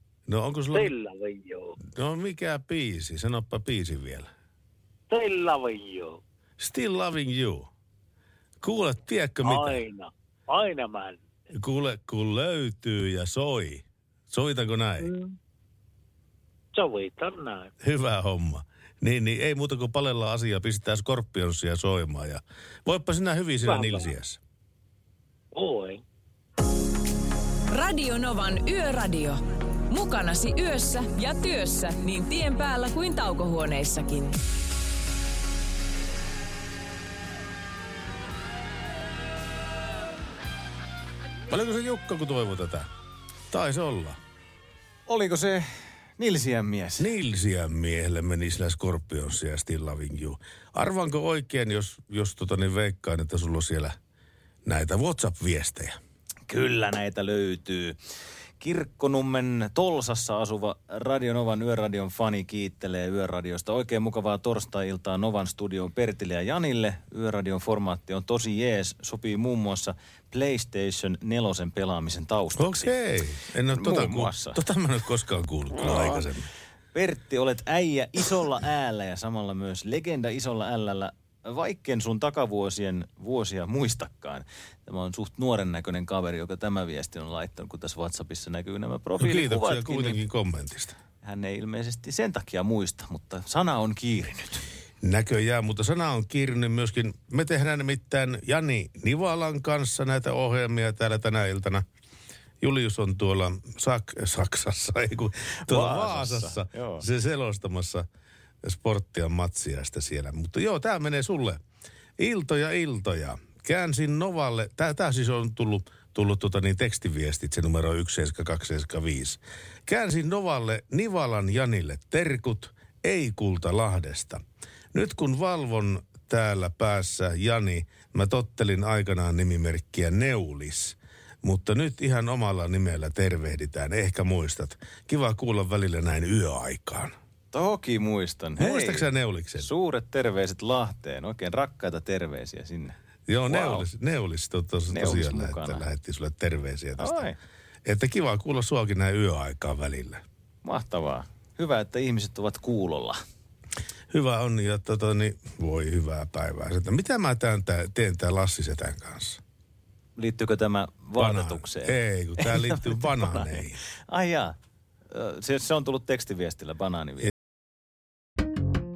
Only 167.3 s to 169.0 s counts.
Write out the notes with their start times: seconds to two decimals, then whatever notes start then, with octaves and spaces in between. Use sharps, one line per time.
168.38 D#4
168.56 F#1
168.74 F3